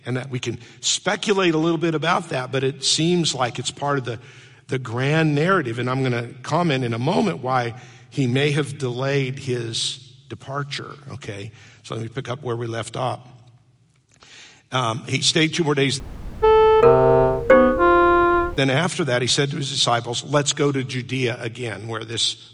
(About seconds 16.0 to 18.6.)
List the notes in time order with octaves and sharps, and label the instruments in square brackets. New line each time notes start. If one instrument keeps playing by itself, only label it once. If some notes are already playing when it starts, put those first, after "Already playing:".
[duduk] A4
[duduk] C3 [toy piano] A4 A#4
[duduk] B3 [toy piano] D#4 G4 C5
[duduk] F4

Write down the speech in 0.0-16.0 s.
And that we can speculate a little bit about that, but it seems like it's part of the, the grand narrative. And I'm going to comment in a moment why he may have delayed his departure, okay? So let me pick up where we left off. Um, he stayed two more days.